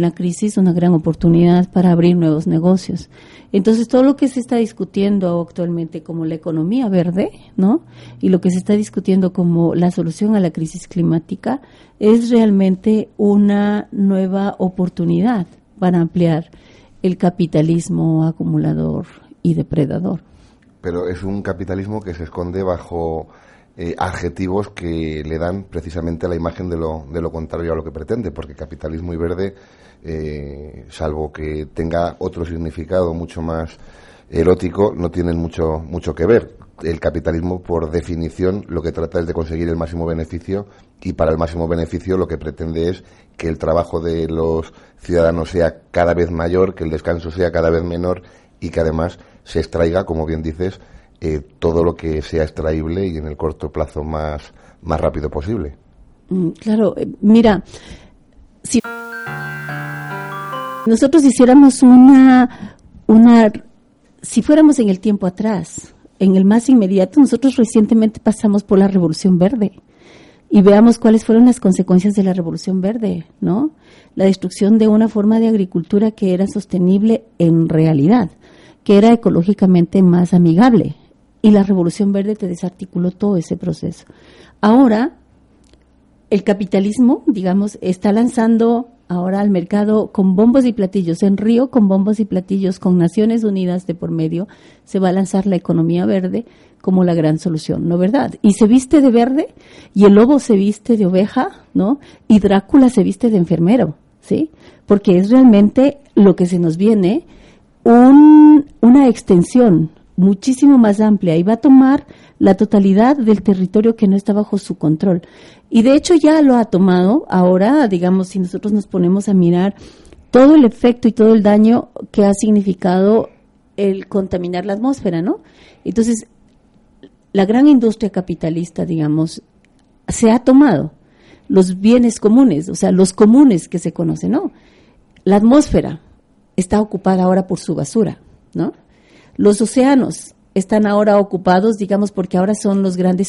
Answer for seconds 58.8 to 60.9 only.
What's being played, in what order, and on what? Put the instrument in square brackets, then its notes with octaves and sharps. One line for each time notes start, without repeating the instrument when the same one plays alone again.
[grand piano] A#3 [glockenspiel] F6
[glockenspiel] G6
[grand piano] D2
[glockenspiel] G6
[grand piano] D3 [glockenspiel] G#6
[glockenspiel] G6
[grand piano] G3 [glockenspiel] F6
[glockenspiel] D6
D6
[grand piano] C4 [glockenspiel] C6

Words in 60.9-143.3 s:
nosotros hiciéramos una, una, si fuéramos en el tiempo atrás, en el más inmediato, nosotros recientemente pasamos por la Revolución Verde y veamos cuáles fueron las consecuencias de la Revolución Verde, ¿no? La destrucción de una forma de agricultura que era sostenible en realidad, que era ecológicamente más amigable. Y la Revolución Verde te desarticuló todo ese proceso. Ahora, el capitalismo, digamos, está lanzando ahora al mercado con bombos y platillos. En Río, con bombos y platillos, con Naciones Unidas de por medio, se va a lanzar la economía verde como la gran solución, ¿no verdad? Y se viste de verde y el lobo se viste de oveja, ¿no? Y Drácula se viste de enfermero, ¿sí? Porque es realmente lo que se nos viene un, una extensión muchísimo más amplia y va a tomar la totalidad del territorio que no está bajo su control. Y de hecho ya lo ha tomado. Ahora, digamos, si nosotros nos ponemos a mirar todo el efecto y todo el daño que ha significado el contaminar la atmósfera, ¿no? Entonces, la gran industria capitalista, digamos, se ha tomado los bienes comunes, o sea, los comunes que se conocen, ¿no? La atmósfera está ocupada ahora por su basura, ¿no? Los océanos están ahora ocupados, digamos, porque ahora son los grandes